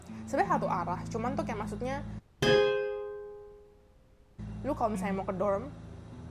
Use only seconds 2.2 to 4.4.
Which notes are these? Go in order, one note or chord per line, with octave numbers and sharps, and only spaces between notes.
G#4 C5 G#5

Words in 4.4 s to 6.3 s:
lu kalau misalnya mau ke dorm